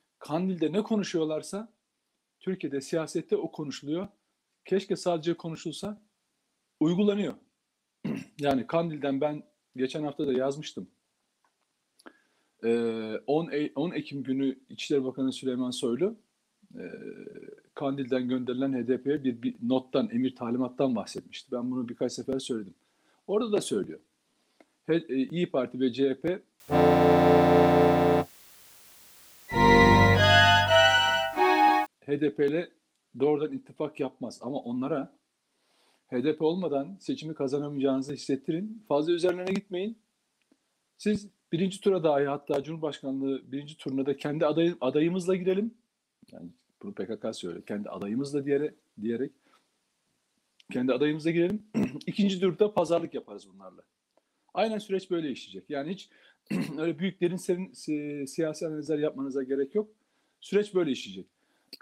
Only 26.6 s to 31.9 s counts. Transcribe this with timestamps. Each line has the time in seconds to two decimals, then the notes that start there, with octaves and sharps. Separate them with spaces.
26.70 F2 D3
29.53 G1 F2 G3 F4 A#4 B6
30.19 D#5 F5 A5 F#6 G#6
30.68 E5 G5 A#5 F#6
31.36 D#4 F#4 G#5